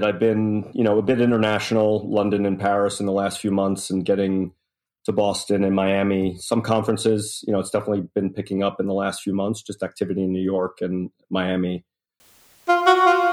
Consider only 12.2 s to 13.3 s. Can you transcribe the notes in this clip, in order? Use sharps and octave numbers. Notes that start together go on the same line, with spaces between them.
F4
F#4
F4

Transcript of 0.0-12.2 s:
I've been, you know, a bit international, London and Paris in the last few months and getting to Boston and Miami. Some conferences, you know, it's definitely been picking up in the last few months, just activity in New York and Miami